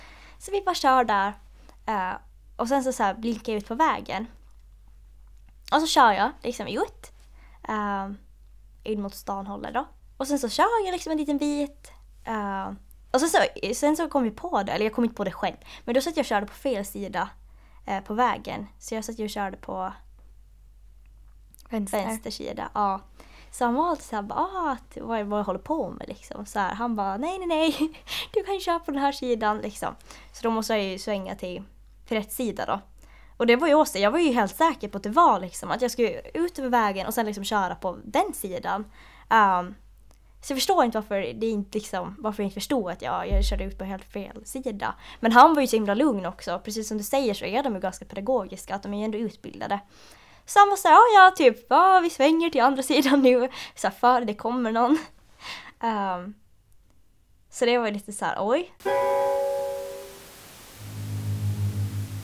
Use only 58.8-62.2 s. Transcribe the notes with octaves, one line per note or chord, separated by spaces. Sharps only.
G4 B4 C#5 G#5
G#1 G2